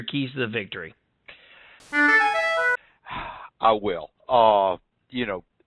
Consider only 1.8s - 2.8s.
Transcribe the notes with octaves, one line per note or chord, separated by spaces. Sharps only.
D4
A4
G#5
E5
B4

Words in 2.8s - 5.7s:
I will. Uh, you know,